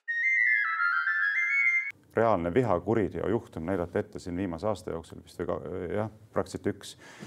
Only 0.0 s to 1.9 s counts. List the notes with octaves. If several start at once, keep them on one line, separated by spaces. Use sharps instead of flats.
A#6
C7
B6
A6
G#6
E6
F6
G6
A6
G#6
C7
C#7
C7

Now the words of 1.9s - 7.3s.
reaalne vihakuriteo juhtum näidata ette siin viimase aasta jooksul vist või jah, praktiliselt üks